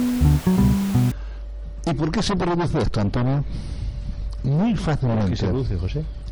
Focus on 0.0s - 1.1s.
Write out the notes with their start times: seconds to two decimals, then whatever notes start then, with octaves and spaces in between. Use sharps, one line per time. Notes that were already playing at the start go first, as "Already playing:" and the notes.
Already playing: B3
0.21 D2 D3
0.47 F#3
0.58 C#2 B2 G3
0.95 B2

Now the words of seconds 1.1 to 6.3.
¿Y por qué se produce esto, Antonio? Muy fácilmente. ¿Qué se produce, José?